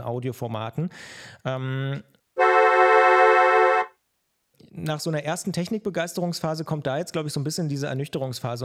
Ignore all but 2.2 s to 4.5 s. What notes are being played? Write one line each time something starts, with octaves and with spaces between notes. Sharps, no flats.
F#4 A4 C5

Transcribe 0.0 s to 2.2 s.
Audioformaten. Ähm,